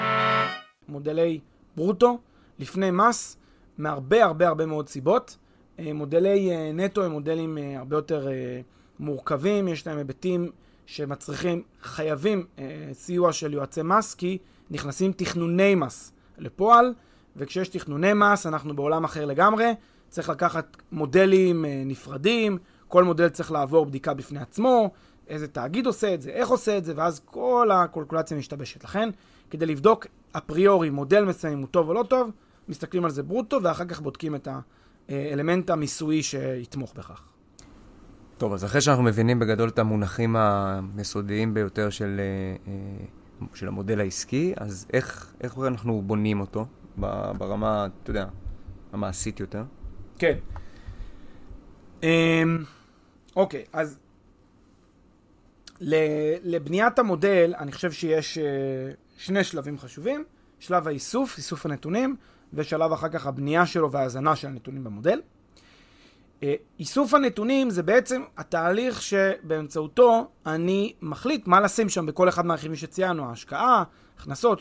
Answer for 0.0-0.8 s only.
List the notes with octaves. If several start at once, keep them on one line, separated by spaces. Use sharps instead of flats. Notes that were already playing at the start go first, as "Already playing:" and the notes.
Already playing: C3 F#3 A3
D#5 F#5